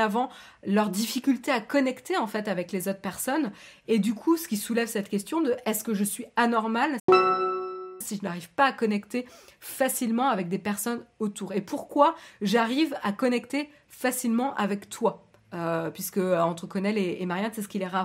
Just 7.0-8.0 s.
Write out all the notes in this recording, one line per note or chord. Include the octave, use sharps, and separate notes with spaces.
F#4 E6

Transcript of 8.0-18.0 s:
si je n'arrive pas à connecter facilement avec des personnes autour? Et pourquoi j'arrive à connecter facilement avec toi? Euh, puisque euh, entre Connell et, et Marianne, c'est ce qui les,